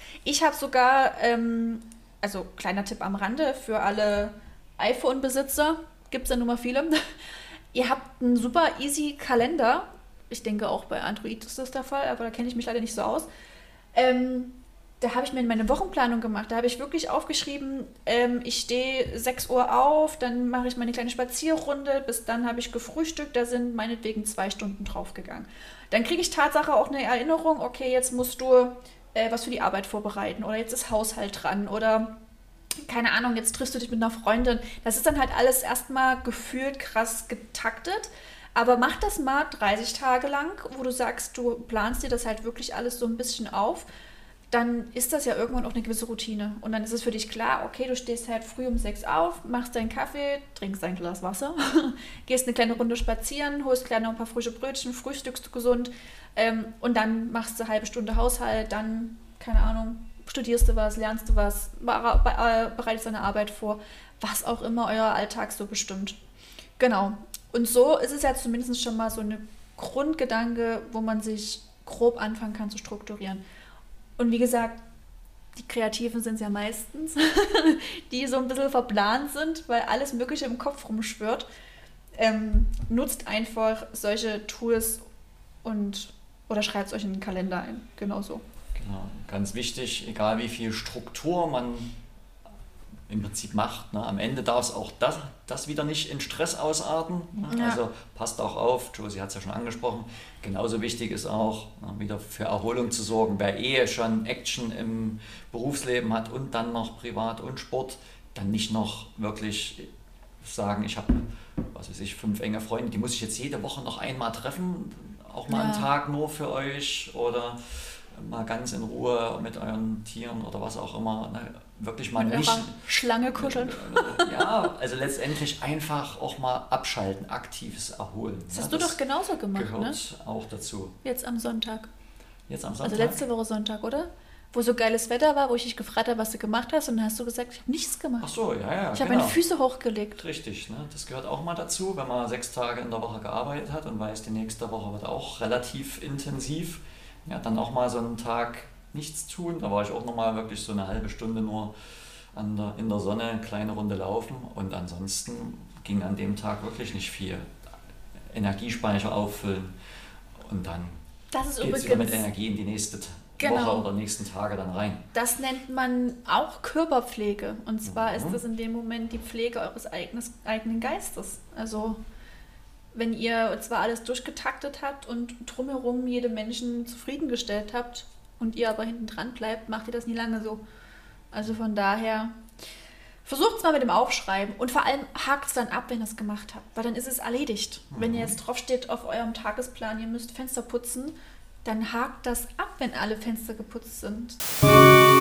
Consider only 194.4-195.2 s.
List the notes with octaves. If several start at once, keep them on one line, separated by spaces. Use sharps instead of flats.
C#3 G#3 C#4 F#4 D6